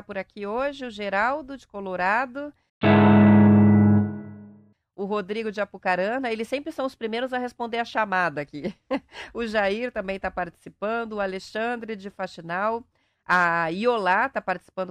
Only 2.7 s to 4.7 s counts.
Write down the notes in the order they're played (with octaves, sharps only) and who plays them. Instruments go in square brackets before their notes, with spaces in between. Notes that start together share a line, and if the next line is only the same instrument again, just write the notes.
[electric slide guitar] G#2 D3 G#3 E4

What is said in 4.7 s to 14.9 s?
o Rodrigo de Apucarana. Eles sempre são os primeiros a responder a chamada aqui. o Jair também está participando, o Alexandre de Faxinal, a Iolá está participando